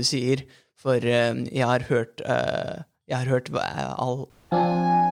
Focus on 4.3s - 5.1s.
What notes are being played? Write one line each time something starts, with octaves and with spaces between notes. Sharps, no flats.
F3 C4 D4 F4 G#5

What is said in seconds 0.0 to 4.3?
sier, for eh, jeg har hørt jeg har hørt all,